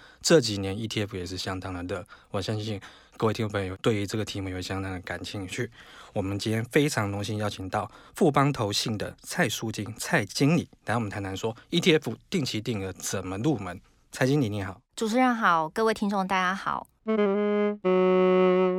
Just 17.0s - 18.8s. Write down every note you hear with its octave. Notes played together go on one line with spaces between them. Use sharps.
A3
G#3
G3
G#3
F#3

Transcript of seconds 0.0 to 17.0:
这几年 ETF 也是相当的热，我相信 各位听众朋友对于这个题目有相当的感兴趣。我们今天非常荣幸邀请到富邦投信的蔡淑金蔡经理，来我们谈谈说 ETF 定期定额怎么入门。蔡经理你好。主持人好，各位听众大家好。